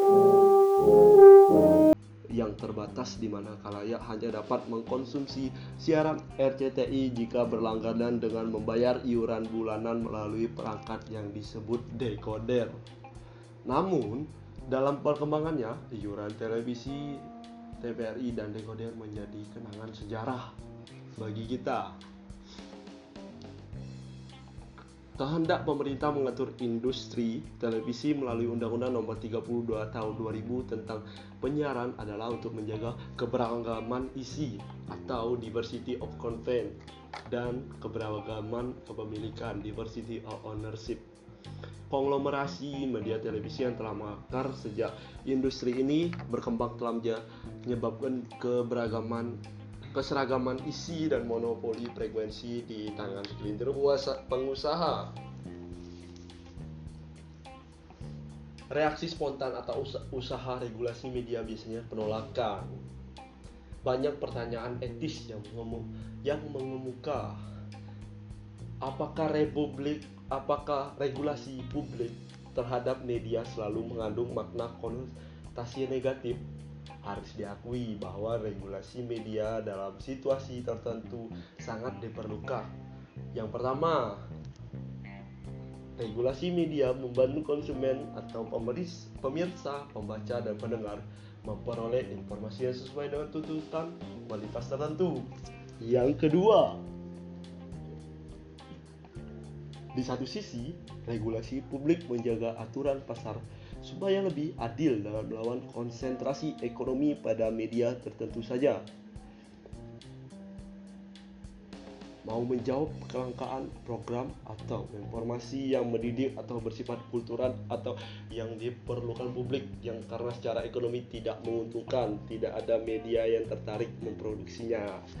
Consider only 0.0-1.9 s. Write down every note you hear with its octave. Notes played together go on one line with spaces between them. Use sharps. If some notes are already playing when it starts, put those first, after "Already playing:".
Already playing: G4
A#2 F3 G#3
D2 D3 F3 G#3 G#4
G4
F2 D3 F3 G#3 D#4